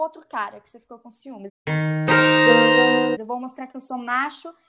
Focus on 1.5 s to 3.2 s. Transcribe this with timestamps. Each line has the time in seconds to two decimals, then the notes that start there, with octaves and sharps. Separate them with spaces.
1.67 D#3
2.08 D#4 G4 A#4 C5 A#5
2.47 A#3 B4
2.76 B3